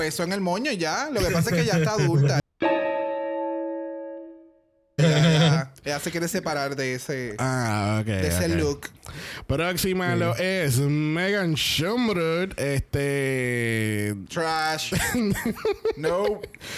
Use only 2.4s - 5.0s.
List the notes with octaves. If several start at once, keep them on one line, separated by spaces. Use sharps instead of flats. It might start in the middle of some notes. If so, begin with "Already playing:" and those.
E4 C#5 D#5 A5